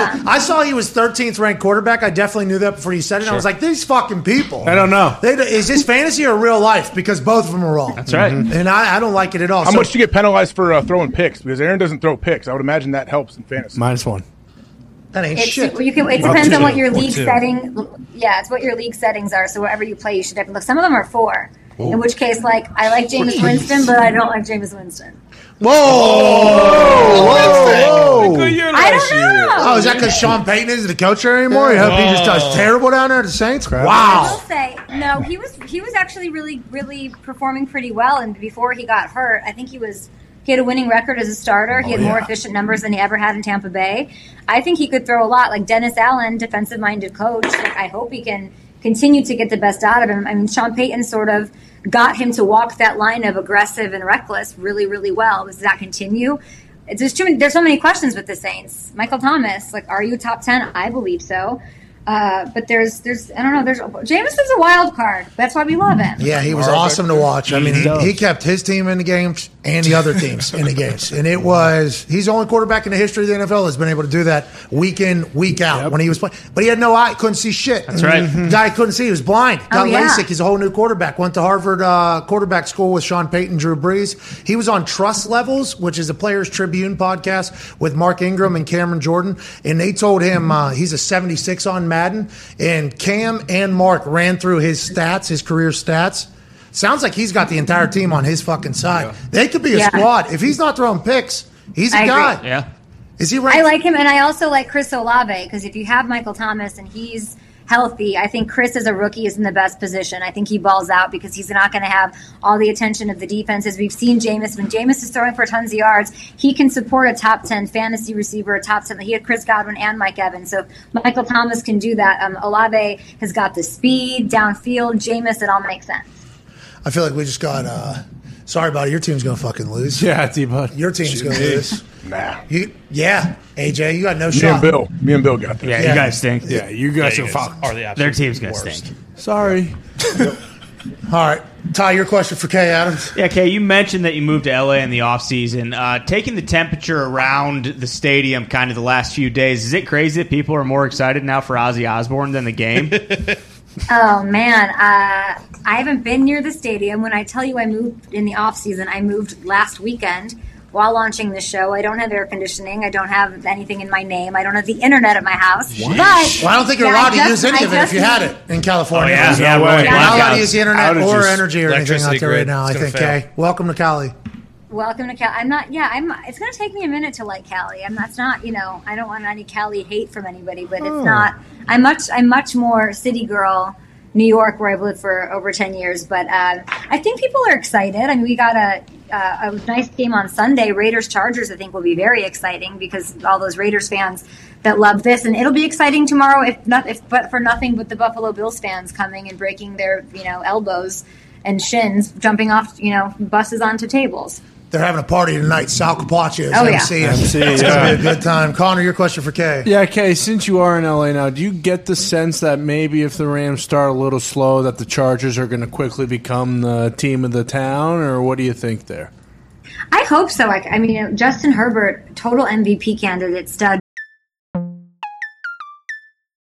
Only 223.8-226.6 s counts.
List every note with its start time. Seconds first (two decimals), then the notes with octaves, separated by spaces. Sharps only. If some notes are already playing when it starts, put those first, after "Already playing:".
223.97 A6
224.55 F3
225.03 G#5
225.22 A6
225.44 F6
225.60 D6
225.89 A6